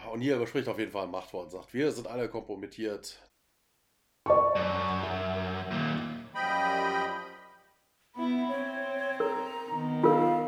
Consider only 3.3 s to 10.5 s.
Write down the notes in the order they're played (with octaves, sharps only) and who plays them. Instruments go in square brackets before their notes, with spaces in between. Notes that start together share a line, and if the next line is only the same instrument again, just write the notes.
[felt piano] D5 A5 C#6
[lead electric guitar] F#2
[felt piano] E5
[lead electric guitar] D#2 A#2
[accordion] F#2 F3 G3 D#5 G5 B5
[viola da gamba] B3 E4 [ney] B5
[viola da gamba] C4 [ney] C#5
[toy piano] A#4 [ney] A#5
[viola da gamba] D#3 B3
[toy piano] F4 A#4 [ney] F5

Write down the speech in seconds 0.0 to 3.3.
Und hier überspricht auf jeden Fall ein Machtwort und sagt, wir sind alle kompromittiert.